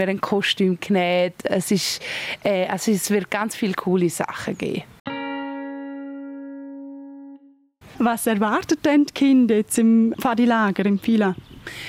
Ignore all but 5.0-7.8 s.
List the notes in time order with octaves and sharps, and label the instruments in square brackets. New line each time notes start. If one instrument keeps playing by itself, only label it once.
[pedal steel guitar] C#4 A#4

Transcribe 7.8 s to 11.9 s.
Was erwartet denn die Kinder jetzt im Fadilager, im Fila?